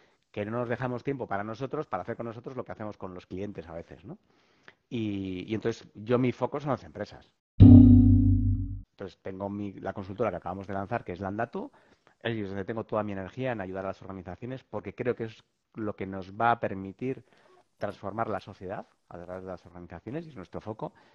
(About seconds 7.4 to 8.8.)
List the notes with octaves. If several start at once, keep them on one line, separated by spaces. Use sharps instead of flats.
F#1 G2 B3 C#4